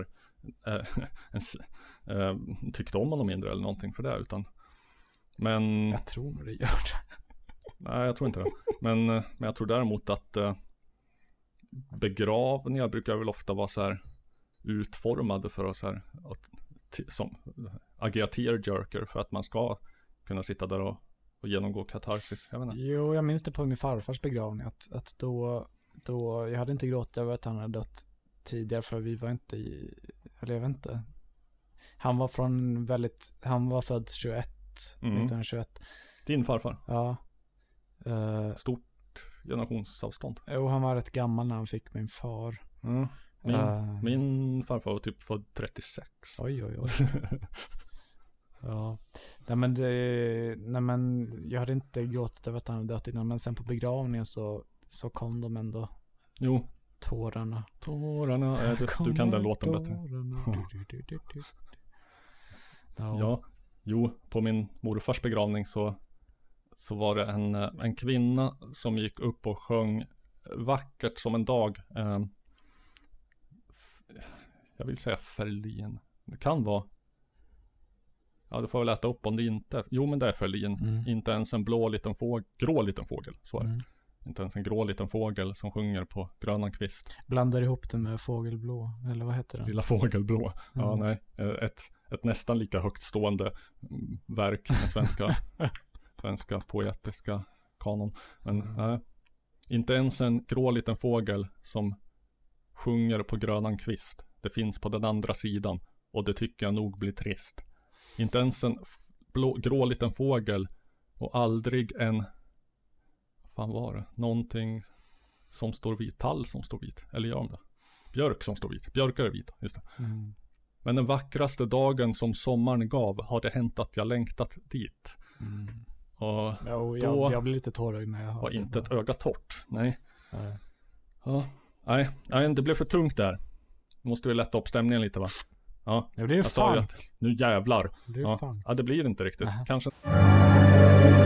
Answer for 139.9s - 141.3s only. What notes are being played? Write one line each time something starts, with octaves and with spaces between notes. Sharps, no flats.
E2 G2 D3 C#4 D5